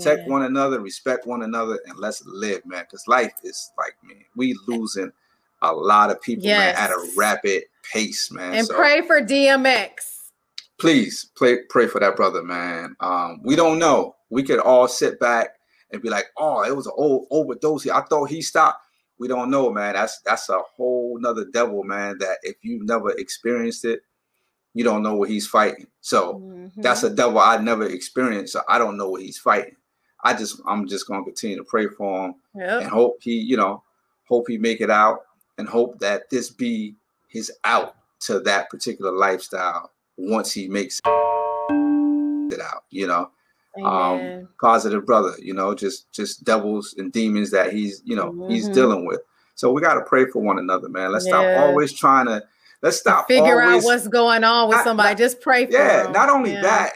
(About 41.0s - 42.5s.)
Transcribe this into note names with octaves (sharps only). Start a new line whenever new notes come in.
A4 D5 F5 A#5 C#6
D4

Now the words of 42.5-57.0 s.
it out, you know. Um, positive brother, you know, just just devils and demons that he's, you know, mm-hmm. he's dealing with. So we got to pray for one another, man. Let's yeah. stop always trying to let's stop. Figure always, out what's going on with not, somebody. Not, Just pray for yeah, them. not only yeah. that,